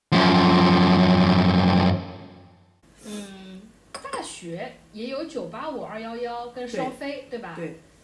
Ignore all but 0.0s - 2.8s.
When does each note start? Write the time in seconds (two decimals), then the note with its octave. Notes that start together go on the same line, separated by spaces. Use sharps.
0.12 F#2 F3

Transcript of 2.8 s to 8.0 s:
嗯，大学也有九八五、二幺幺跟双非，对吧？对，